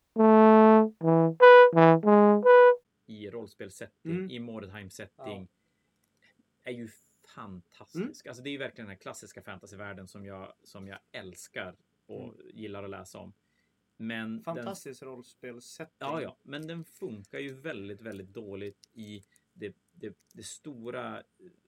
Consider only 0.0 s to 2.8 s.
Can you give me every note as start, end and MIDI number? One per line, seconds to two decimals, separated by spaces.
0.18 0.83 57
1.03 1.27 52
1.41 1.66 71
1.74 1.94 52
2.05 2.38 56
2.45 2.70 71